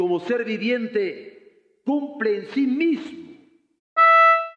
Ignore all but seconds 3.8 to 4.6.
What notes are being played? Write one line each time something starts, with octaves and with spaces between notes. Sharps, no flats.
E5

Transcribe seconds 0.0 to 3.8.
como ser viviente cumple en sí mismo